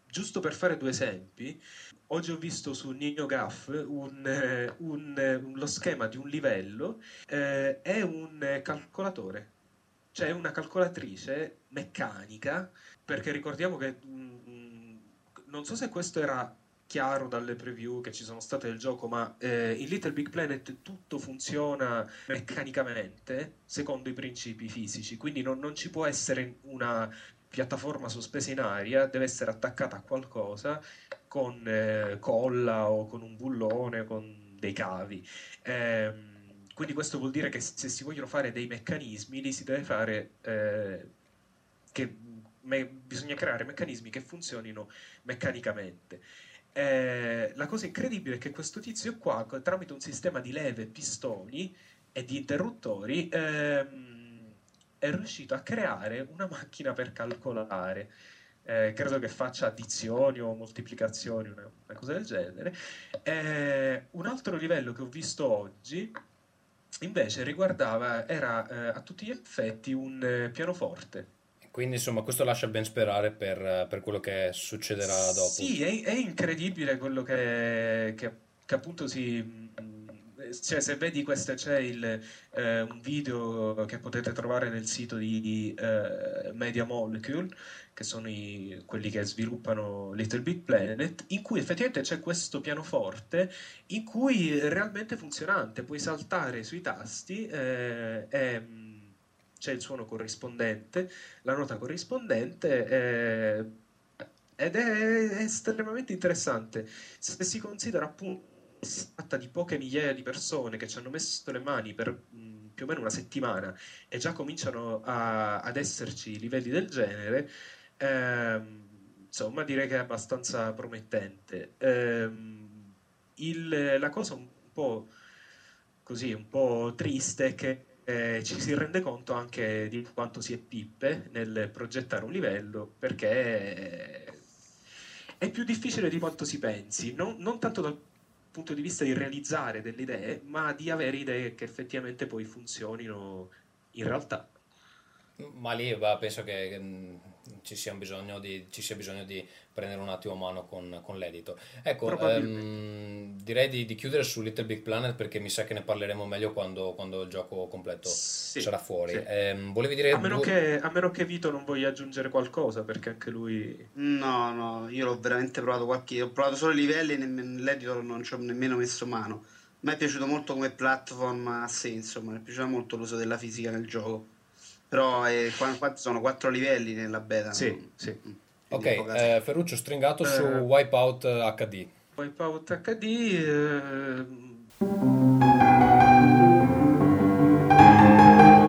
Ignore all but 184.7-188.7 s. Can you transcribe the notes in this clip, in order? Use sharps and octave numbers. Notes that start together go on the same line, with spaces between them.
G3
C3
C3
B2 G#5
B1 G5
B2 F#5
B2 G5
D3
F3
F2
D3
G2
G2
D3
D3
G5
G#2 G#5
G#2 A5
D#3 G#5
D#3 G5